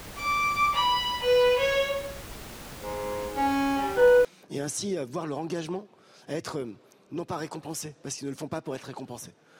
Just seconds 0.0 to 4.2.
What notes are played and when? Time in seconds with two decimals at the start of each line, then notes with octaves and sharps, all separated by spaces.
0.17 D6
0.75 B5
1.23 B4
1.58 C#5
2.80 G#2
3.36 C#4
3.77 G3
3.96 D#4 B4